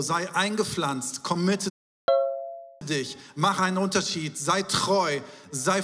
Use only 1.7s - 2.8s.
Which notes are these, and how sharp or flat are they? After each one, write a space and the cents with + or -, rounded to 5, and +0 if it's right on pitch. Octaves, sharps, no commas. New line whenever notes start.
C#5 -30 E5 +40